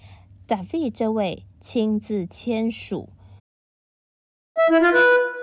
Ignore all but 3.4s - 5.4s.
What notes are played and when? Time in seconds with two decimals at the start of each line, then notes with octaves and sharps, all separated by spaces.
4.58 E5
4.70 E4
4.82 F4
4.93 B4